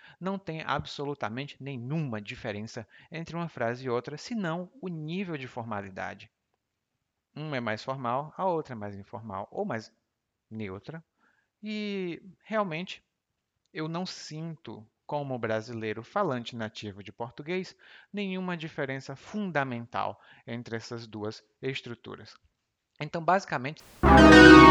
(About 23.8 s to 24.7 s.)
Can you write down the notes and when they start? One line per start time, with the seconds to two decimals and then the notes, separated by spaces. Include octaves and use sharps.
24.03 C#2 C3 E3
24.17 D#4
24.32 D#4 F#4
24.45 D#4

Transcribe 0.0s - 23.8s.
não tem absolutamente nenhuma diferença entre uma frase e outra, senão o nível de formalidade. Uma é mais formal, a outra é mais informal ou mais neutra. E realmente eu não sinto, como brasileiro falante nativo de português, nenhuma diferença fundamental entre essas duas estruturas. Então, basicamente,